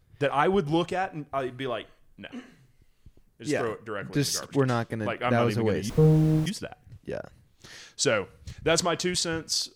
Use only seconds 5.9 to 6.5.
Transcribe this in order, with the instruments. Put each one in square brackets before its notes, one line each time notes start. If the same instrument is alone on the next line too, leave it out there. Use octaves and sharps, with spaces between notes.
[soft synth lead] D#3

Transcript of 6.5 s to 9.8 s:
use that. yeah. So that's my two cents.